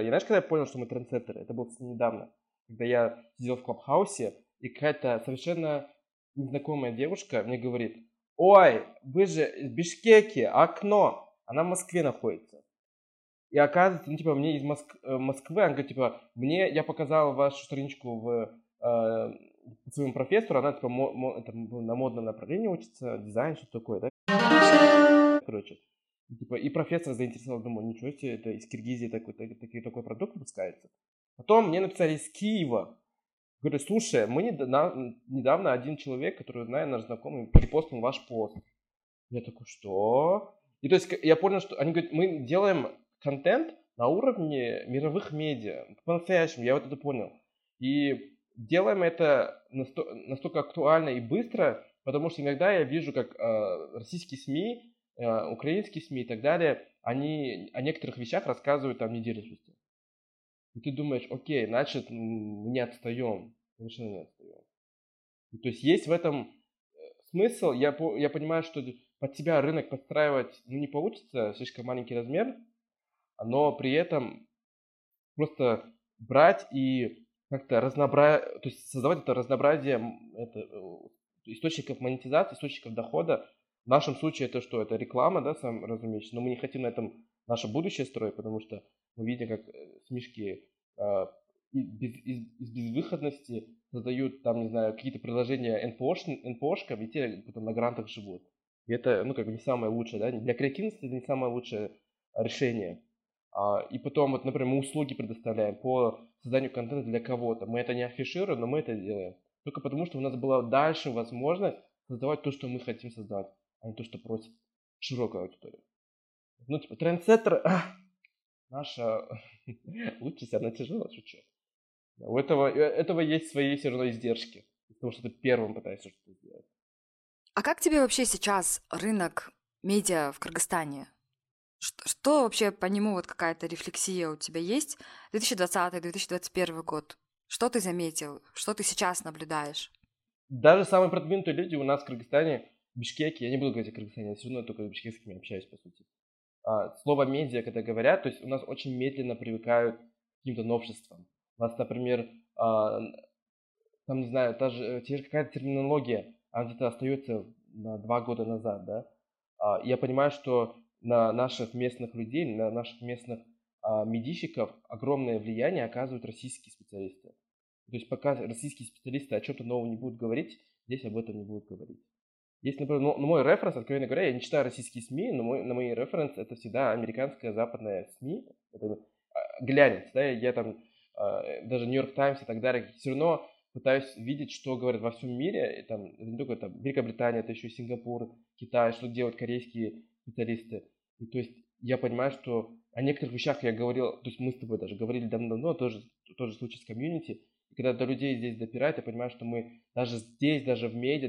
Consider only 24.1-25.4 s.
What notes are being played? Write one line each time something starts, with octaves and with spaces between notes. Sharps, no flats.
G3
A#3
D#4
G4
D4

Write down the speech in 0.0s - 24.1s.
И знаешь, когда я понял, что мы трендсеттеры? Это было недавно, когда я сидел в клабхаусе, и какая-то совершенно незнакомая девушка мне говорит, ой, вы же из Бишкеки, окно, она в Москве находится. И оказывается, ну, типа, мне из Моск... Э, Москвы, она говорит, типа, мне, я показал вашу страничку в э, своему профессору, она типа мо, мо, это, на модном направлении учится, дизайн, что такое, да,